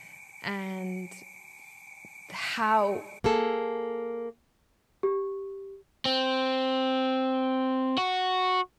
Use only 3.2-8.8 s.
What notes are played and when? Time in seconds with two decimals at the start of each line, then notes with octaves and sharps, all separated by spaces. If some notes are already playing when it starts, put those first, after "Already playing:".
3.24 A#3 G#4 A4
5.03 G4
6.06 C4
7.98 F#4